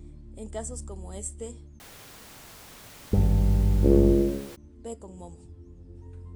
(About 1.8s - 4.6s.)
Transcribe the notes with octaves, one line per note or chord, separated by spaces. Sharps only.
G#1 G2
C#2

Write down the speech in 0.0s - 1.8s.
En casos como este,